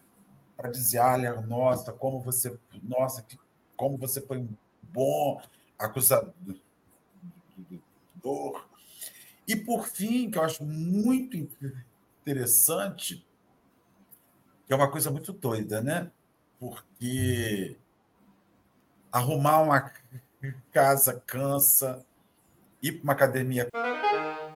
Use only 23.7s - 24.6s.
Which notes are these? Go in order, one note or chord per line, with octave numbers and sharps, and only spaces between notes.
A#3
B3
D#4
G#4
D#3